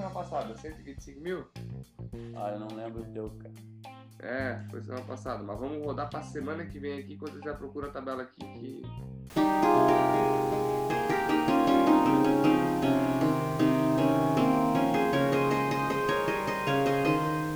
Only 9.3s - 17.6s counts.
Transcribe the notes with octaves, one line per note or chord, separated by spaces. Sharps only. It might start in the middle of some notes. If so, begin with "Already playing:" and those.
G3 D#4 G4
F4 G#4
C3
G4 A#4
G#3
G#3
A#3 G#4 C5
G4 A#4
A#3 D#4 G4
C#4 F4
G3 C#4 F4
C4 D#4
C#3 C4
C#4
F3 C4 D#4
C3 C#4
D#3 C4
C3 C4 D#4
D#3 C#4
A#3 C4
F3 C#4
G#4 C5
C#3 A#4 C#5
C5 D#5
G#3 C5 D#5
C5 D#5
G#3 C5 D#5
A#4 C#5
G3 C5 D#5
C5 D#5
C#3 C#5 F5
C5 D#5
D#3 C5 D#5